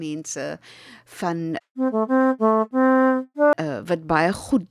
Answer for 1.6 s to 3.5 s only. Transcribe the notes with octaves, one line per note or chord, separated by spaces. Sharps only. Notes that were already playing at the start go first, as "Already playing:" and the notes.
C4
A3
C4
A3
C4
D4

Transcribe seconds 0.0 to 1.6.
mense van